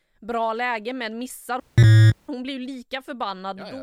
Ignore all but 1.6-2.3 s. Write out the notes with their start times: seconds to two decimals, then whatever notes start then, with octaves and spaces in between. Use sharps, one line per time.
1.78 A#2
1.84 A2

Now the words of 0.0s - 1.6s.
bra läge men missar.